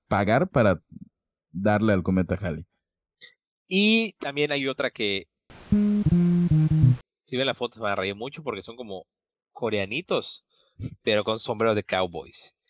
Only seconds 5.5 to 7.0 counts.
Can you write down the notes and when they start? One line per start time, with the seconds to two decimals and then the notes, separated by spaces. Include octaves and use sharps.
5.72 G#3
6.06 D#3
6.12 F3
6.51 D#3
6.71 D#3
6.82 B2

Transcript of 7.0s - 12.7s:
si ven la foto, se van a reír mucho porque son como coreanitos, pero con sombrero de cowboys.